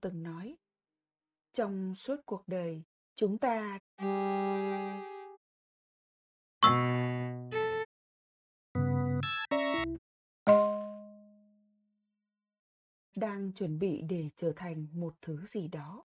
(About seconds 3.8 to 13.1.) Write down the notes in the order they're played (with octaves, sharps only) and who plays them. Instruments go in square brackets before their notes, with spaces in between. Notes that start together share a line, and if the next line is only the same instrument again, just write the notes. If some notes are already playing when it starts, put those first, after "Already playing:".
[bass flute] G3 [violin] G4 G#4
[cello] B2 [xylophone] C#6 E6
[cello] A4
[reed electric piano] G2 C#3 [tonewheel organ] B3
[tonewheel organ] A5 E6 G#6
[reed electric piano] C#4 D5 [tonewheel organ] E5 A#5 C#6
[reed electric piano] C2 E4
[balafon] G#3 D#5 C6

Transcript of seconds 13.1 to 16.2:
đang chuẩn bị để trở thành một thứ gì đó,